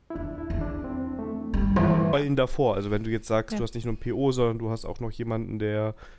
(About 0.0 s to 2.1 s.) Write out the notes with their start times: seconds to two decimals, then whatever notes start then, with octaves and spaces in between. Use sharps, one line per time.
0.10 E4
0.15 E2 D4
0.38 E4
0.50 E2
0.61 D4
0.84 C4
1.19 A3
1.54 G2 G3
1.76 E3
1.88 A3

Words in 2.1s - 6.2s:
Rollen davor. Also wenn du jetzt sagst, Ja. du hast nicht nur einen PO, sondern du hast auch noch jemanden, der